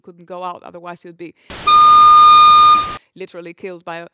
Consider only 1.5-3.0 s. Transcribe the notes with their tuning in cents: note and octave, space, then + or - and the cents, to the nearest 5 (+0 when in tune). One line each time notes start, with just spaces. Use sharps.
D#6 -40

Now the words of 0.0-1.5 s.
couldn't go out, otherwise you'd be